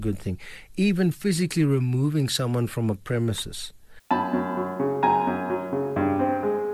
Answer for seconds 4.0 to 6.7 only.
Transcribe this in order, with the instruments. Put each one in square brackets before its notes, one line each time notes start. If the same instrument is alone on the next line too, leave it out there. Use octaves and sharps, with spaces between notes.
[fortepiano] F#2 A5 B5
F#2
F#3
C#3
F#2 G#5 A#5
F#2
F#3
C#3
G2
C4
G#3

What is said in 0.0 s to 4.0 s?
good thing. Even physically removing someone from a premises